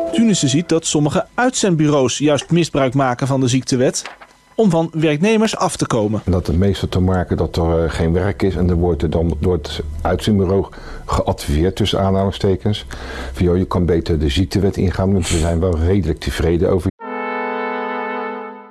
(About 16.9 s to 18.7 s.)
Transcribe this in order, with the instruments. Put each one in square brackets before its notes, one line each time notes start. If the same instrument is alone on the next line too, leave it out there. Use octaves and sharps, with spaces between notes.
[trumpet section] G#3 B3 A4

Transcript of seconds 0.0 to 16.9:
Tunissen ziet dat sommige uitzendbureaus juist misbruik maken van de ziektewet om van werknemers af te komen. Dat heeft meestal te maken dat er uh, geen werk is en dan wordt er dan door het uitzendbureau geadviseerd tussen aanhalingstekens. Van joh, je kan beter de ziektewet ingaan, want we zijn wel redelijk tevreden over